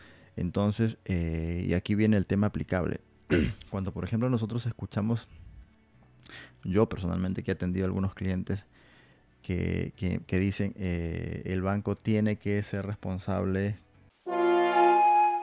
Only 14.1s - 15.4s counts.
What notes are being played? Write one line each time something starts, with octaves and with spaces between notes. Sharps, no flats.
B2 F#3 F4
G#5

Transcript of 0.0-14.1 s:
Entonces, eh, y aquí viene el tema aplicable. Cuando, por ejemplo, nosotros escuchamos, yo personalmente que he atendido a algunos clientes, que, dicen eh, el banco tiene que ser responsable